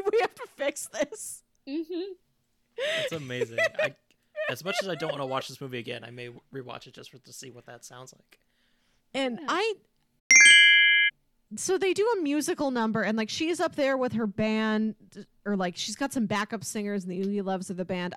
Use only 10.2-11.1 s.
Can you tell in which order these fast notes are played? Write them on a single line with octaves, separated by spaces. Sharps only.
C7 D7 G#6 G7 F#7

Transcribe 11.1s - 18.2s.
so they do a musical number, and like she's up there with her band, or like she's got some backup singers, and the Oogie Loves of the band.